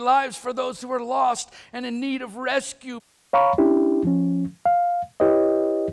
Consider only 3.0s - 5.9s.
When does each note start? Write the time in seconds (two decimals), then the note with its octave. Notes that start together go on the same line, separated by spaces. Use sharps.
3.33 C#5 F5 A#5 B5 C#6
3.58 C#4 D4 E4 G4
4.05 F3 C#4
4.66 F5
5.20 E4 G4 B4 C#5 D#5